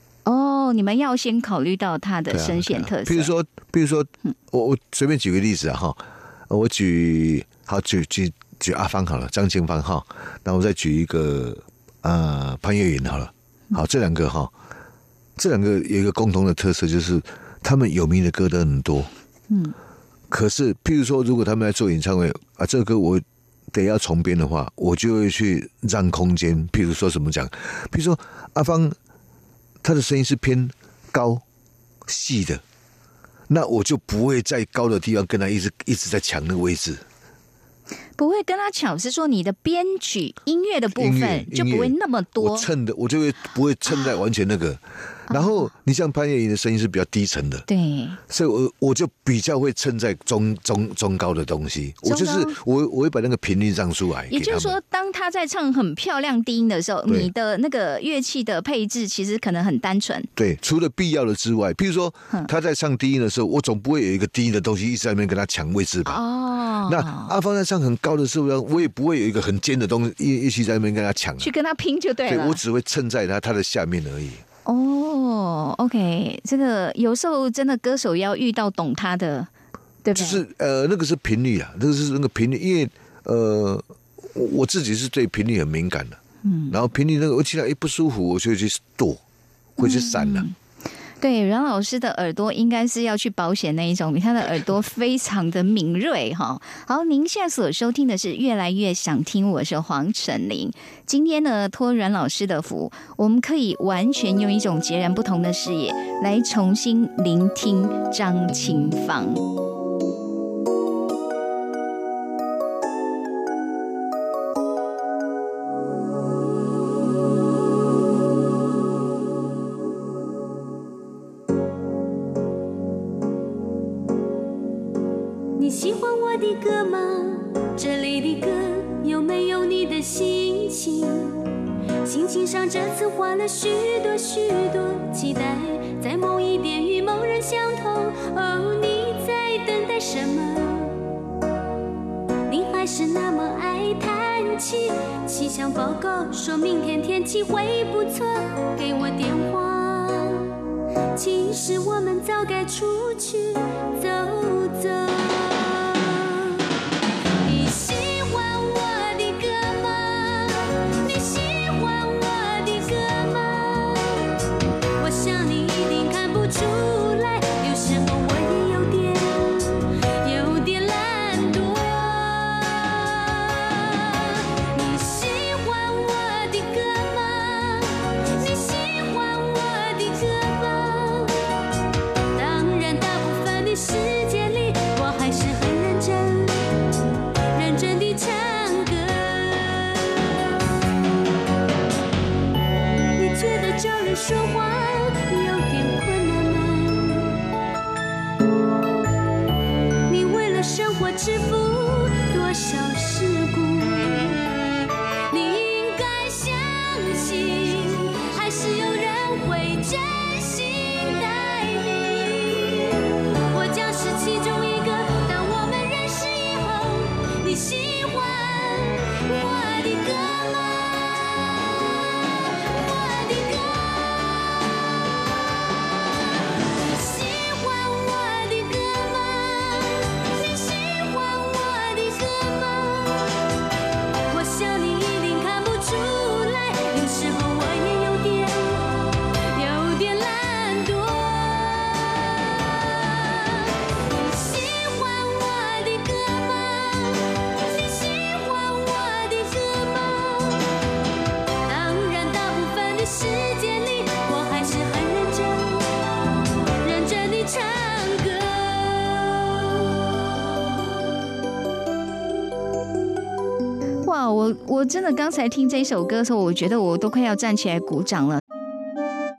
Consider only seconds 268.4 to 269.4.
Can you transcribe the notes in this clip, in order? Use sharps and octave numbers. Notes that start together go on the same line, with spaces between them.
A3 C4 C#4 D#5
D4 D5 G5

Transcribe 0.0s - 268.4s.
哦，你们要先考虑到他的声线特色。嗯比如说，比如说，我我随便举个例子啊哈，呃我举好举举举阿芳好了，张清芳哈，那我再举一个呃潘越云好了，好这两个哈，这两个有一个共同的特色，就是他们有名的歌都很多，嗯，可是譬如说，如果他们来做演唱会啊，这个歌我。得要重编的话，我就会去让空间。譬如说怎么讲？譬如说阿芳，她的声音是偏高细的，那我就不会在高的地方跟他一直一直在抢那个位置。不会跟他抢，是说你的编曲音乐的部分就不会那么多我。蹭的我就会不会蹭在完全那个。然后你像潘越云的声音是比较低沉的，对，所以我我就比较会蹭在中中中高的东西。我就是我我会把那个频率让出来。也就是说，当他在唱很漂亮低音的时候，你的那个乐器的配置其实可能很单纯。对，除了必要的之外，譬如说嗯他在唱低音的时候，我总不会有一个低音的东西一直在那边跟他抢位置吧。哦，那阿芳在唱很高的时候呢，我也不会有一个很尖的东西一一起在那边跟他抢啊。去跟他拼就对了。对我只会蹭在他他的下面而已。哦，OK，这个有时候真的歌手要遇到懂他的，对？就是呃，那个是频率啊，那个是那个频率，因为呃，我我自己是对频率很敏感的，嗯，然后频率那个我起来一不舒服，我就去躲，会去闪了、对，阮老师的耳朵应该是要去保险那一种，他的耳朵非常的敏锐哈。好，您现在所收听的是越来越想听，我是黄晨林。今天呢，托阮老师的福，我们可以完全用一种截然不同的视野来重新聆听张清芳。了许多许多期待，在某一点与某人相同。哦，你在等待什么？你还是那么爱叹气。气象报告说明天天气会不错，给我电话。其实我们早该出去走走。我真的刚才听这首歌的时候，我觉得我都快要站起来鼓掌了。